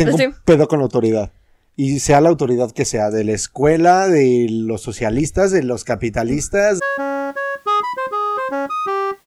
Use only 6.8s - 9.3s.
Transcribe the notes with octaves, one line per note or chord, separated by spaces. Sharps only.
C#5
C#4
C#5
G#4
B5
C5
G#4
C5
C#4
D#6
G4